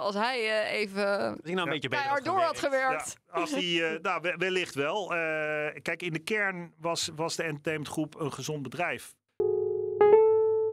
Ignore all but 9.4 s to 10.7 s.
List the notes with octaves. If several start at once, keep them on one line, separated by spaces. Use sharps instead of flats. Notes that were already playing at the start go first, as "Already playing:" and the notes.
Already playing: F#4 G#4 A4
G#4
A4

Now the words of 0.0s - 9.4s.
als hij eh, even nou een beetje keihard door had gewerkt. Ja, als die, eh, nou, we- wellicht wel. Eh, kijk, in de kern was, was de entertainmentgroep een gezond bedrijf.